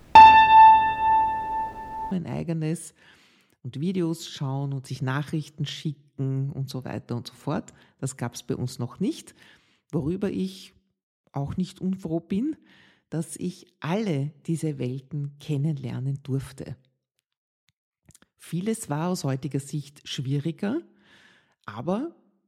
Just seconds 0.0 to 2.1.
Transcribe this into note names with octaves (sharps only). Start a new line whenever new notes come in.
A5